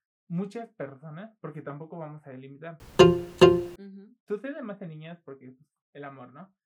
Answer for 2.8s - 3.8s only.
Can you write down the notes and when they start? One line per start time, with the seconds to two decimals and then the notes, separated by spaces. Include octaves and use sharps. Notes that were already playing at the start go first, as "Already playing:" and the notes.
3.00 F3 F4
3.42 F3 F4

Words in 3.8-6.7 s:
Ujú. Sucede más en niñas porque pues, el amor, ¿no?